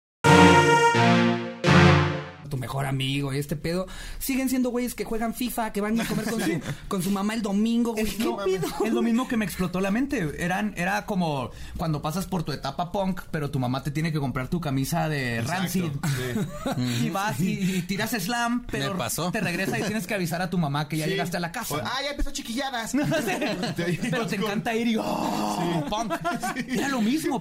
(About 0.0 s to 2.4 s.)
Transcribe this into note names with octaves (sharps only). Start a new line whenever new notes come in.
F#2 D3 F3 A#4
A#2 F3
F#2 D3 F3